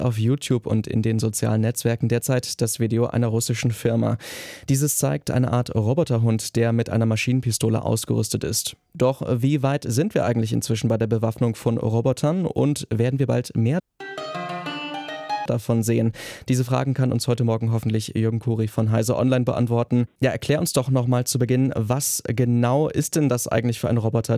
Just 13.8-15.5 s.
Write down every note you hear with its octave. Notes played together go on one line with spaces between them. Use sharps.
G4
D#5
F3
F3
D4
G5
D#5
G#5